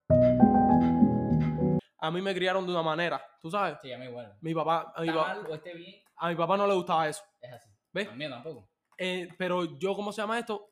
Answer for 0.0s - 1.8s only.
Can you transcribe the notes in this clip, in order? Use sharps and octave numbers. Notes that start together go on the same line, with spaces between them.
B1 D#5
B2 G#3 B3 G5
G5
E2 G#5
B2 G#3 C#4
D#2
D#3 F#3 B3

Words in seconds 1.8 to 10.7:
a mí me criaron de una manera, tú sabes. Sí, a mí igual. Mi papá, a mi, Está pa- mal o esté bien, a mi papá no le gustaba eso. es así. ¿Ves? A mí tampoco. Eh, pero yo, ¿cómo se llama esto?